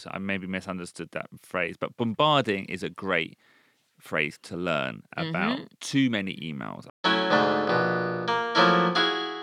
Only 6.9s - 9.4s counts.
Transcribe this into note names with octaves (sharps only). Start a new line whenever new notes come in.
F#3 A3 C#4 E4
D2 G#2 D3 A3
A#1 B2
A#3
F3 F#3 A3 A#3 E4 A#4
E4 F#4 G#4 F5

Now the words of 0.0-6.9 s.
I maybe misunderstood that phrase, but bombarding is a great phrase to learn about too many emails.